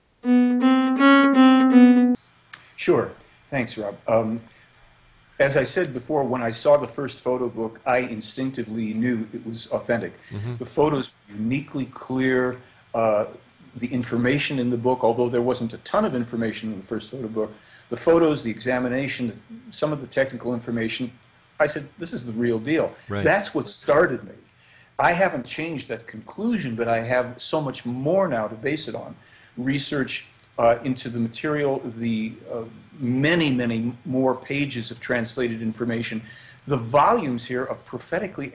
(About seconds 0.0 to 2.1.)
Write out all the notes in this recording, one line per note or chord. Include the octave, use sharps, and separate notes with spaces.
B3
C4
C#4
C4
B3